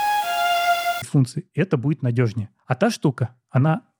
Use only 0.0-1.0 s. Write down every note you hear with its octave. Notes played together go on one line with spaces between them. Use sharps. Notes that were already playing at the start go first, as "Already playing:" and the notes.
Already playing: G#5
F5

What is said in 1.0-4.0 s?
функции. Это будет надежнее. А та штука, она